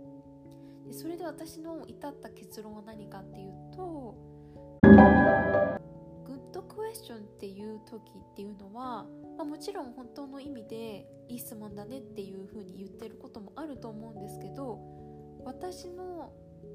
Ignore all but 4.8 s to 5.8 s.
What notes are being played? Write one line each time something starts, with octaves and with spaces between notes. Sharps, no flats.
A1 D#2 G#2 G3 C#4 G#6
D5 G5 B5
D5 E5
D5